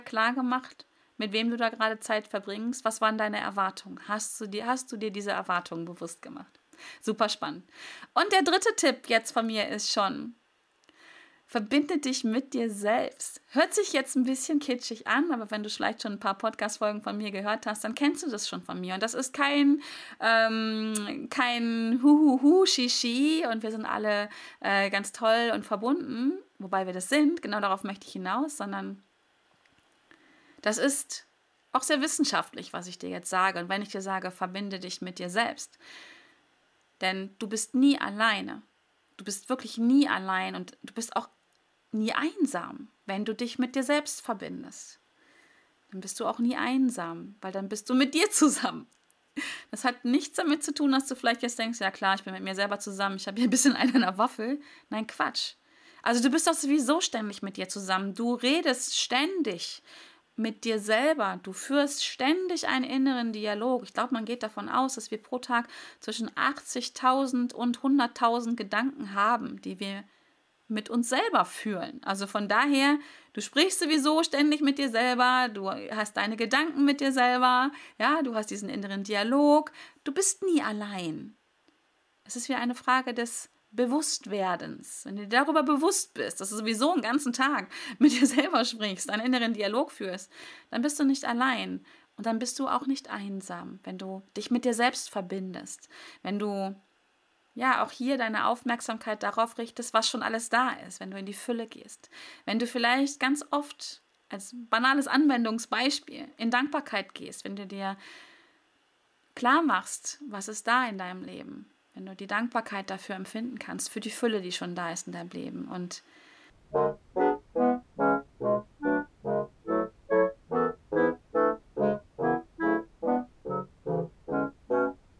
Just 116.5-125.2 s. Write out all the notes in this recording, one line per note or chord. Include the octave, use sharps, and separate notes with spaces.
F#2 D3 G#3
F#3 B3 D4 G#4 B4
E3 G#3 B3
C#3 E3 G#3 C#4
C#2 B2 G#3
B2 F#3 A3 D4
F#2 C#3 G#3
B2 F#3 A3 E4 A4
F#3 A3 E4 A4 C#5
F#2 E3 B3 F#4 A4
G#2 E3 B3 E4 B4
E3 A3 D4 A4
D2 C#3 G#3
F#2 C#3 E3 B3 E4
D2 C#3 F#3 A3 E4
E3 G#3 B3 D4
D2 C#3 F#3
D2 C#3 E3
E2 D3 G#3 C#4
B2 A3 C#4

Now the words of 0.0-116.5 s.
klar gemacht, mit wem du da gerade Zeit verbringst? Was waren deine Erwartungen? Hast du dir, hast du dir diese Erwartungen bewusst gemacht? Super spannend. Und der dritte Tipp jetzt von mir ist schon, verbinde dich mit dir selbst. Hört sich jetzt ein bisschen kitschig an, aber wenn du vielleicht schon ein paar Podcast-Folgen von mir gehört hast, dann kennst du das schon von mir. Und das ist kein, ähm, kein Huhuhu, Shishi und wir sind alle äh, ganz toll und verbunden, wobei wir das sind, genau darauf möchte ich hinaus, sondern das ist auch sehr wissenschaftlich, was ich dir jetzt sage. Und wenn ich dir sage, verbinde dich mit dir selbst. Denn du bist nie alleine. Du bist wirklich nie allein und du bist auch nie einsam, wenn du dich mit dir selbst verbindest. Dann bist du auch nie einsam, weil dann bist du mit dir zusammen. Das hat nichts damit zu tun, dass du vielleicht jetzt denkst, ja klar, ich bin mit mir selber zusammen, ich habe hier ein bisschen einen in der Waffel. Nein, Quatsch. Also du bist doch sowieso ständig mit dir zusammen. Du redest ständig mit dir selber. Du führst ständig einen inneren Dialog. Ich glaube, man geht davon aus, dass wir pro Tag zwischen 80.000 und 100.000 Gedanken haben, die wir mit uns selber fühlen. Also von daher, du sprichst sowieso ständig mit dir selber, du hast deine Gedanken mit dir selber, ja, du hast diesen inneren Dialog, du bist nie allein. Es ist wie eine Frage des Bewusstwerdens, wenn du darüber bewusst bist, dass du sowieso einen ganzen Tag mit dir selber sprichst, einen inneren Dialog führst, dann bist du nicht allein und dann bist du auch nicht einsam, wenn du dich mit dir selbst verbindest, wenn du ja auch hier deine Aufmerksamkeit darauf richtest, was schon alles da ist, wenn du in die Fülle gehst, wenn du vielleicht ganz oft als banales Anwendungsbeispiel in Dankbarkeit gehst, wenn du dir klar machst, was ist da in deinem Leben, wenn du die Dankbarkeit dafür empfinden kannst, für die Fülle, die schon da ist in deinem Leben. Und